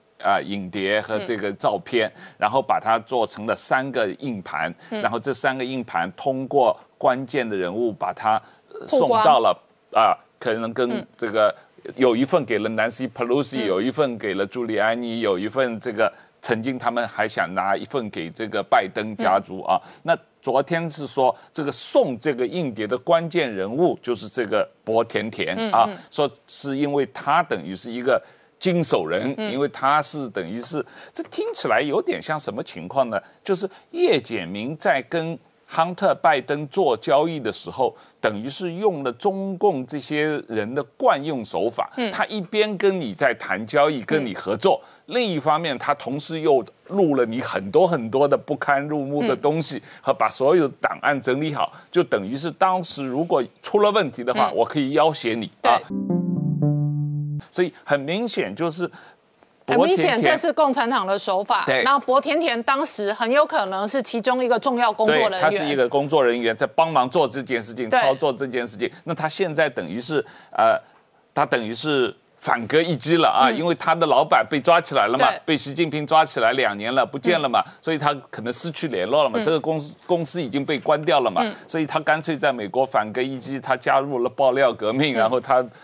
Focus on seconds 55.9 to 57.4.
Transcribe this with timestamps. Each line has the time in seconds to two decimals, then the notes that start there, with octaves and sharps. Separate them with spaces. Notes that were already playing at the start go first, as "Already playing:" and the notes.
Already playing: G3 C4 D4
56.10 F3
56.36 D3
56.62 D3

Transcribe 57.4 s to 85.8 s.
所以很明显就是。很明显，这是共产党的手法。对，然后薄甜甜当时很有可能是其中一个重要工作人员。他是一个工作人员，在帮忙做这件事情，操作这件事情。那他现在等于是，呃，他等于是反戈一击了啊，因为他的老板被抓起来了嘛，被习近平抓起来两年了，不见了嘛，所以他可能失去联络了嘛。这个公司公司已经被关掉了嘛，所以他干脆在美国反戈一击，他加入了爆料革命，然后他。